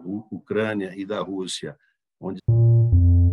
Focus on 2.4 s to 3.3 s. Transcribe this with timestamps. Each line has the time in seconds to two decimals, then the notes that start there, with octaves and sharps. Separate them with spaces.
2.48 A#2
2.92 F2